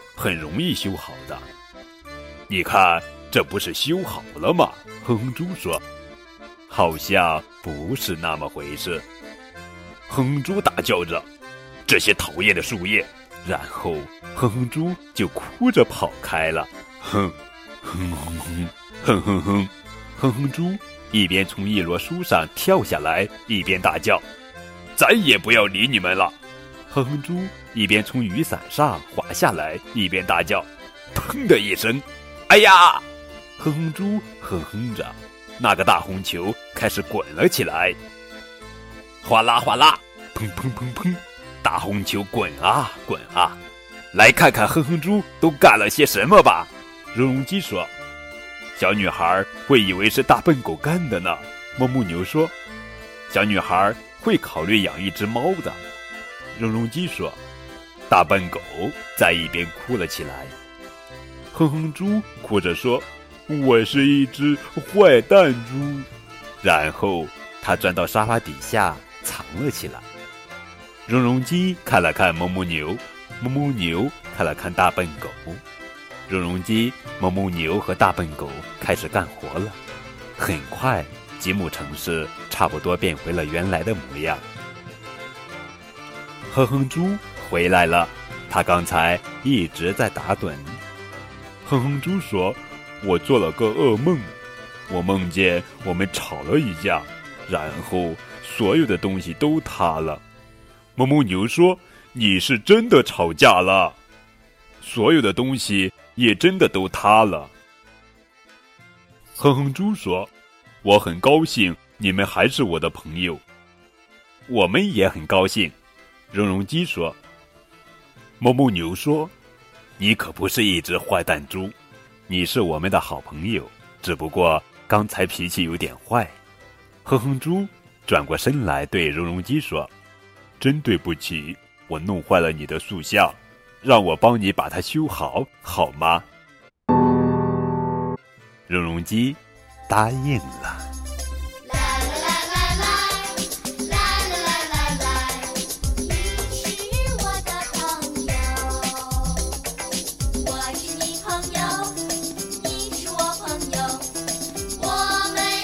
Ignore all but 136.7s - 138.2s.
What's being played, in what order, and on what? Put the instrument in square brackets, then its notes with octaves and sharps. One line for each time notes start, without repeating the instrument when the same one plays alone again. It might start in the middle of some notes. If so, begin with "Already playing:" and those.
[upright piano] E2 B2 G3 B3 A5